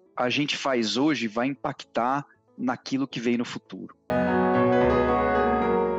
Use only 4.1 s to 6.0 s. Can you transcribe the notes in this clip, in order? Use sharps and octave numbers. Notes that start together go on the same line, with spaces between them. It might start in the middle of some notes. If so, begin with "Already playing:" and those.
Already playing: F#2 C#3 B3 D#5 G#5
F#3
B2 C#5
B4
C#2
G#4
C#4 F#4
A#3 G#4
F#3 A#4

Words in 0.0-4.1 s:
a gente faz hoje vai impactar naquilo que vem no futuro.